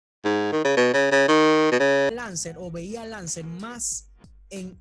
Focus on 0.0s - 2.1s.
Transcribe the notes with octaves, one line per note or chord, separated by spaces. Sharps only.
G#2
D#3
C#3
B2
C#3
C#3
D#3
B2
C#3